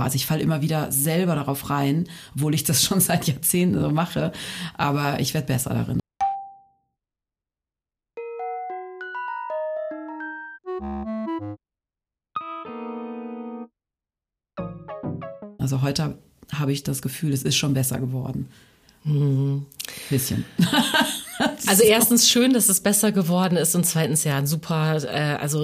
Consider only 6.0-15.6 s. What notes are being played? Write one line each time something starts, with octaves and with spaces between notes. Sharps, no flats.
G5
A#4
F#5
F#4
F#6
B5
A#5
D#5
E5
D#4
A#5
G6
F#4
C#2
A3
E4
G#2
E4 D#6
A#3 B3 D#4 A4
A1 D#3 F3 C#5 D#6
G#4 C#5 D#5
G2 C3 D#3 F3 G3 B3
C#5 E5
G#3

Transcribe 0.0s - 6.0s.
Also ich falle immer wieder selber darauf rein, obwohl ich das schon seit Jahrzehnten so mache. Aber ich werde besser darin.